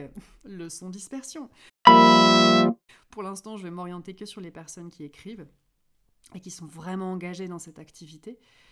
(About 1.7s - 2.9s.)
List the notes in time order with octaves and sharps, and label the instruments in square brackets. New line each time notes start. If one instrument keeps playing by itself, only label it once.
[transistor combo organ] F3 G3 [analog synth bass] A#3 [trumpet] E5 [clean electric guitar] B5